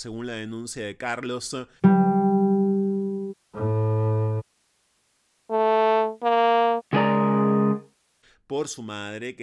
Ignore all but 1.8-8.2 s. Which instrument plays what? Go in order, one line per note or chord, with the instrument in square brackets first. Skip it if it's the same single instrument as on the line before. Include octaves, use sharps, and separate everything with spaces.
[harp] G3
[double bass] A2
[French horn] A3
A#3
[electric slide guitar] C#3 G#3 G#4 A#4 D5 A#5